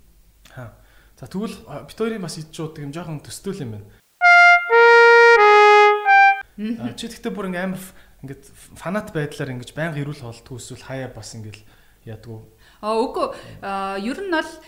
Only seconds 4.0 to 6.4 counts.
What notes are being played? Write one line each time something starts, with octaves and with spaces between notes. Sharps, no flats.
F5
A#4
G#4
G5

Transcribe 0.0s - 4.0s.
Аа. За тэгвэл бит хоёрын бас ид шууд юм жоохон төстөл юм